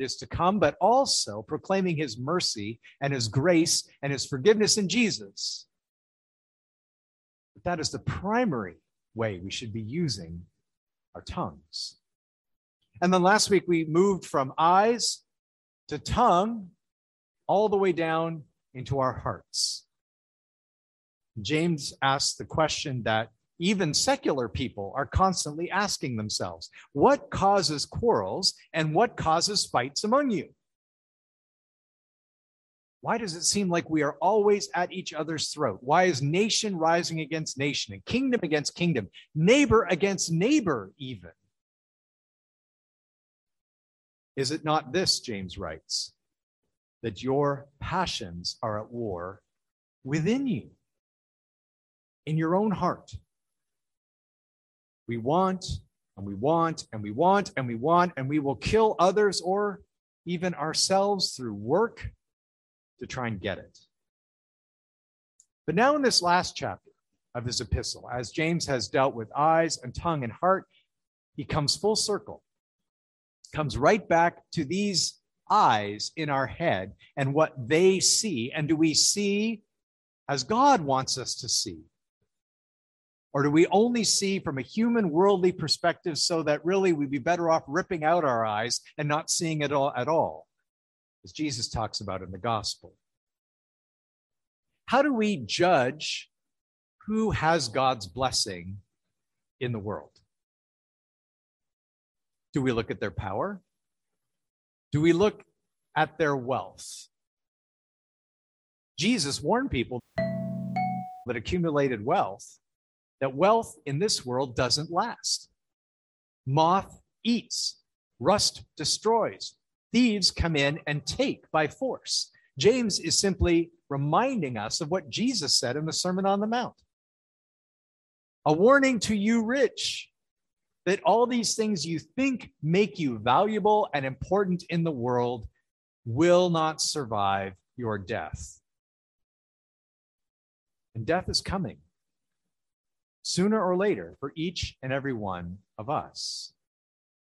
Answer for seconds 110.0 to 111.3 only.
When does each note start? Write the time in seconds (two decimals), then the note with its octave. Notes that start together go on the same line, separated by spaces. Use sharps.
110.18 C3 F#3 A3 E5
110.76 F#5